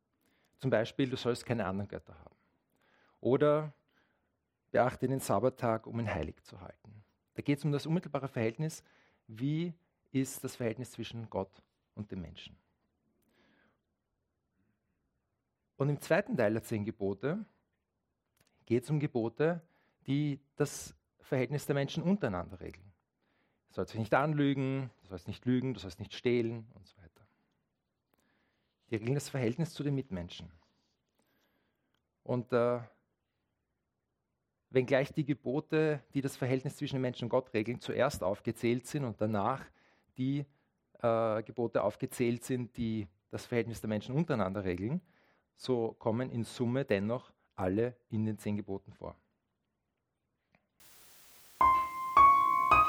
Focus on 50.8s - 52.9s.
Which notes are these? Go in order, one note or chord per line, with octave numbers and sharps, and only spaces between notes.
C6
C#6
D#6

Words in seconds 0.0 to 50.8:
Zum Beispiel, du sollst keine anderen Götter haben. Oder beachte den Sabbattag, um ihn heilig zu halten. Da geht es um das unmittelbare Verhältnis. Wie ist das Verhältnis zwischen Gott und dem Menschen? Und im zweiten Teil der zehn Gebote geht es um Gebote, die das Verhältnis der Menschen untereinander regeln. Du sollst dich nicht anlügen, du sollst nicht lügen, du sollst nicht stehlen und so weiter. Die regeln das Verhältnis zu den Mitmenschen. Und äh, wenngleich die Gebote, die das Verhältnis zwischen Menschen und Gott regeln, zuerst aufgezählt sind und danach die äh, Gebote aufgezählt sind, die das Verhältnis der Menschen untereinander regeln, so kommen in Summe dennoch alle in den zehn Geboten vor.